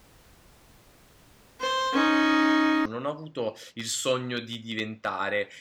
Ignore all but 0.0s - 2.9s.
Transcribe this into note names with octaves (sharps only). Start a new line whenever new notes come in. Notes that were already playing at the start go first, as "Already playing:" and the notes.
C5
C#4 D#4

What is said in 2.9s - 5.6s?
Non ho avuto il sogno di diventare.